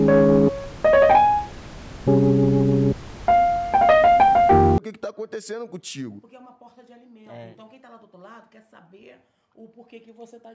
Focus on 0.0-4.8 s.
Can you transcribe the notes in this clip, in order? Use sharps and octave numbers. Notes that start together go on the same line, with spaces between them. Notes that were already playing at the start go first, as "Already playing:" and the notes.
Already playing: D#3 G#3 C#4 G#4
C#5
D#5
C#5
D#5
G5
G#5
C3 G3 C#4 G#4
F5
G5
F5
D#5
F5
G5
F5
F2 D#3 A#3 F4 G4